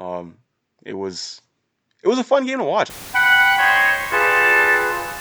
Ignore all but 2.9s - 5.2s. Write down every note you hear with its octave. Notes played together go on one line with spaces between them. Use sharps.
F#5 G5 B5
D#4 C5 C#5
G3 F4 G#4 A4 B4 A5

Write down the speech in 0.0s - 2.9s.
Um, it was it was a fun game to watch.